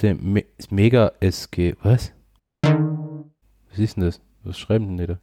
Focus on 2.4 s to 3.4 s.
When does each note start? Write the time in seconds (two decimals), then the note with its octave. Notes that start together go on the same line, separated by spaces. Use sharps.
2.63 D3 D#3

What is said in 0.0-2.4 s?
the Me Mega SG. Was?